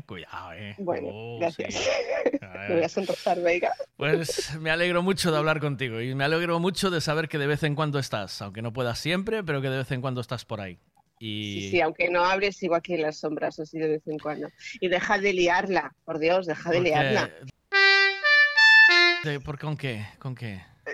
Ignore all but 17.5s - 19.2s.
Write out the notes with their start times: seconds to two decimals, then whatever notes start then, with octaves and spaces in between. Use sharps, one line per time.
17.74 G4
18.24 D5
18.57 A5
18.89 F4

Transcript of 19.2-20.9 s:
¿por con qué? ¿Con qué?